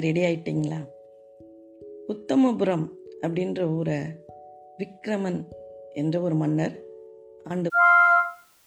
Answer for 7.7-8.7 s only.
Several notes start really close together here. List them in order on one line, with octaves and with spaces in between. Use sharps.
F6 F5 C6 E6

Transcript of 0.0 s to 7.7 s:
ரெடி ஆயிட்டீங்களா? உத்தமபுரம் அப்படின்ற ஊரை விக்ரமன் என்ற ஒரு மன்னர் ஆண்டு